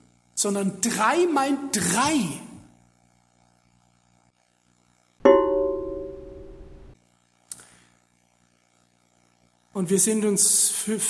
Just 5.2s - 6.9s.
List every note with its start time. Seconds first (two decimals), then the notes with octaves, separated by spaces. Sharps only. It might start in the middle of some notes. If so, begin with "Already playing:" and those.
5.25 D#4 E4 F#4 G4 C#5 C6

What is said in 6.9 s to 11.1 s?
Und wir sind uns,